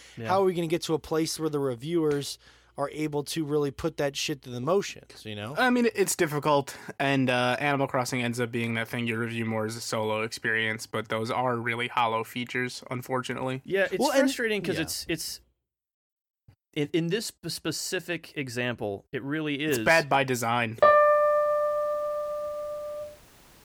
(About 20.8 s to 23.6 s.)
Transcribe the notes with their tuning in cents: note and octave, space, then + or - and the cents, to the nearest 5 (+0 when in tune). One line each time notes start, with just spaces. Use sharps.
D5 +20